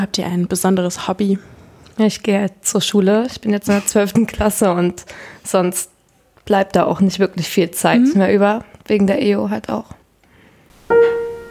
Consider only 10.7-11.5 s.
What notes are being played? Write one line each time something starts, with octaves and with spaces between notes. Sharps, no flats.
A#4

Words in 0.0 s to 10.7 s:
Habt ihr ein besonderes Hobby? Ich gehe halt zur Schule. Ich bin jetzt in der 12. Klasse und sonst bleibt da auch nicht wirklich viel Zeit mehr über, wegen der EO halt auch.